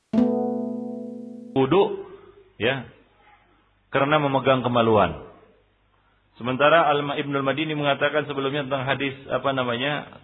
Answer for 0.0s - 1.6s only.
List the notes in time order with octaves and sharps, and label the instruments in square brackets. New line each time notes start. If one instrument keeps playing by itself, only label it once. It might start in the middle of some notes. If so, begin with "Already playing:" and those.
[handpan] A3 B3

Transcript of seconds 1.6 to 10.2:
wudhu, ya, karena memegang kemaluan. Sementara Al Ibnu Madini mengatakan sebelumnya tentang hadis apa namanya?